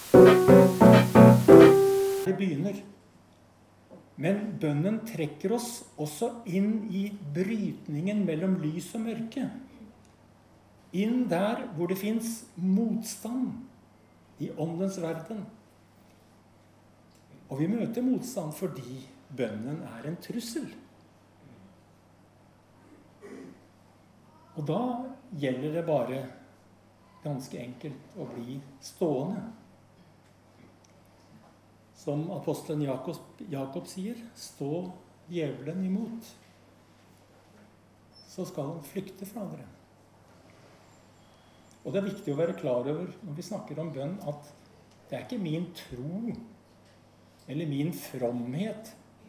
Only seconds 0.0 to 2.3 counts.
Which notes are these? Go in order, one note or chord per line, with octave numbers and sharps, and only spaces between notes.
C3 F#3 B3 F#4
C3 F#3 B3
B2 F#3 A3
B2 F#3 A3
C3 E3 B3 E4 G4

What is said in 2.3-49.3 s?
det begynner. Men bønnen trekker oss også inn i brytningen mellom lys og mørke. Inn der hvor det fins motstand i åndens verden. Og vi møter motstand fordi bønnen er en trussel. Og da gjelder det bare ganske enkelt å bli stående. Som apostelen Jakob, Jakob sier, stå djevelen imot. Så skal han flykte fra dere. Og det er viktig å være klar over når vi snakker om bønn, at det er ikke min tro eller min fromhet